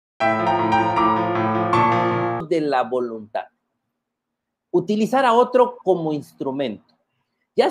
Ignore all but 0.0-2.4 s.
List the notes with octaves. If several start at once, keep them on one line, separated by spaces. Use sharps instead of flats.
A2 E5 G5
F3
G5 A#5
A2
G5 A#5
F3
A2 A#5 D6
F3
A2
F3
A#2 A5 C#6
F3
A#2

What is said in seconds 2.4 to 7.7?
de la voluntad. Utilizar a otro como instrumento, ya